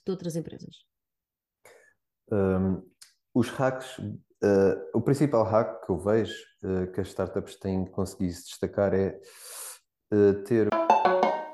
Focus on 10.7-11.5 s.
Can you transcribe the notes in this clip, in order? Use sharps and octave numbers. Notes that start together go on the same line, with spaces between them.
E4
A5
F#3
D#4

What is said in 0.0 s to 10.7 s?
de outras empresas? Um, os hacks, uh, o principal hack que eu vejo uh, que as startups têm conseguido se destacar é ter